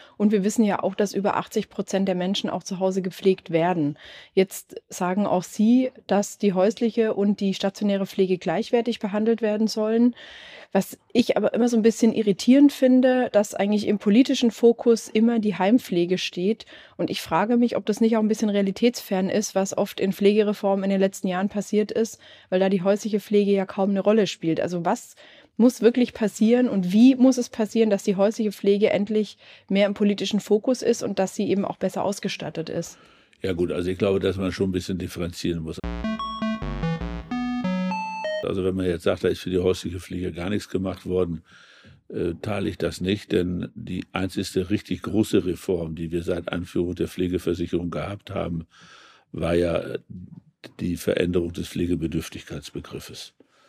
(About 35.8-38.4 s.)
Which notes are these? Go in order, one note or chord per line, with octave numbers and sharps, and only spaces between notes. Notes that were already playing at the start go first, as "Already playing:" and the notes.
A#1
A3
C#6
A3
G1
E3
A#1
B3
F#3
A5
D#5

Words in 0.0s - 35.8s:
Und wir wissen ja auch, dass über 80 Prozent der Menschen auch zu Hause gepflegt werden. Jetzt sagen auch Sie, dass die häusliche und die stationäre Pflege gleichwertig behandelt werden sollen. Was ich aber immer so ein bisschen irritierend finde, dass eigentlich im politischen Fokus immer die Heimpflege steht. Und ich frage mich, ob das nicht auch ein bisschen realitätsfern ist, was oft in Pflegereformen in den letzten Jahren passiert ist, weil da die häusliche Pflege ja kaum eine Rolle spielt. Also was muss wirklich passieren und wie muss es passieren, dass die häusliche Pflege endlich mehr im politischen Fokus ist und dass sie eben auch besser ausgestattet ist? Ja gut, also ich glaube, dass man schon ein bisschen differenzieren muss.